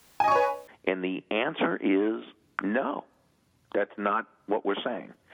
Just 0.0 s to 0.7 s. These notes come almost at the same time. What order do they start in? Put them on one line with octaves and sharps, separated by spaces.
G#5 D#5 C#6 C#5 B4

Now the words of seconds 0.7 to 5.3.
And the answer is no, that's not what we're saying.